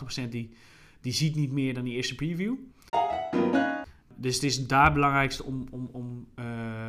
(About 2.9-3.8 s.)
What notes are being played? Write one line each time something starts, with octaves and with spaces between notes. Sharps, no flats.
G#4 F5 F#5 A#5
E5 F#5
G2 D#3 F#3 A#3 B3 F4
C#4 D#4 C#5 D#5 F5 F#6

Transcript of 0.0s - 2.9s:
80% die, die ziet niet meer dan die eerste preview